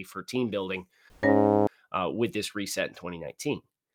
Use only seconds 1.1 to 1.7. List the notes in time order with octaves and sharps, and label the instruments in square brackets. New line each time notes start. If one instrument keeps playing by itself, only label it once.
[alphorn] G#2 [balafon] C#4 C#5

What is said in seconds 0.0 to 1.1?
for team building